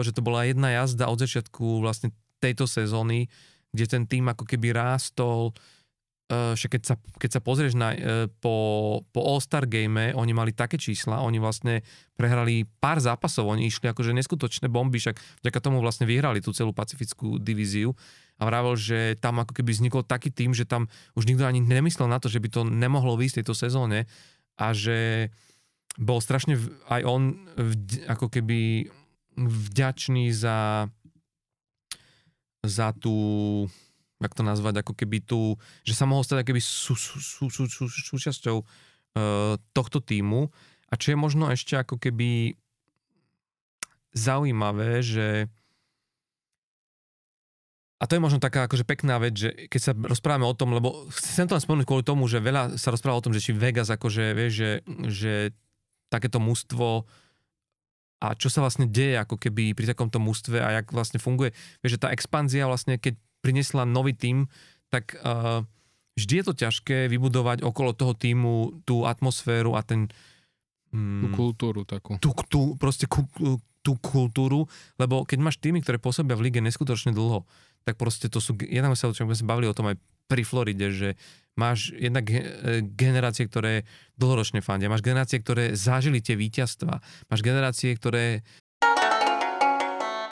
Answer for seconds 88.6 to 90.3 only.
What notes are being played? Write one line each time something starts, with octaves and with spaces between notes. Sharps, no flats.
C#4 A#4
F#4
A3
A4
C#4
F4
F#3
C#4
F#3
A3